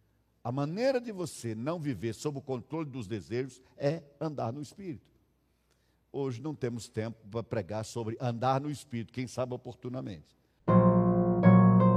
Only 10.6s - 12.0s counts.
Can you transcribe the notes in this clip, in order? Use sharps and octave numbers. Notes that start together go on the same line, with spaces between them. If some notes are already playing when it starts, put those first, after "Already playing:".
A#1 A#2 F#3 C5
A#1 A#2 F#3 C#5
C5